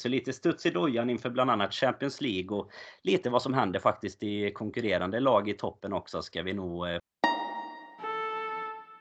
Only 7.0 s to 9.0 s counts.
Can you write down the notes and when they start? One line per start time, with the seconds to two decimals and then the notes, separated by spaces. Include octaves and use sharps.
7.24 A#5
8.00 A4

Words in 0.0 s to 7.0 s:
Så lite studs i dojan inför bland annat Champions League och lite vad som händer faktiskt i konkurrerande lag i toppen också ska vi nog eh,